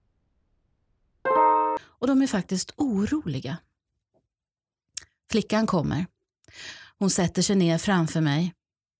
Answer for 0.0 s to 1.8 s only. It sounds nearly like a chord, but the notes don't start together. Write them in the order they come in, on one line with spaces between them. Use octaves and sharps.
C5 A4 D#4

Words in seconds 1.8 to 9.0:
och de är faktiskt oroliga. Flickan kommer. Hon sätter sig ner framför mig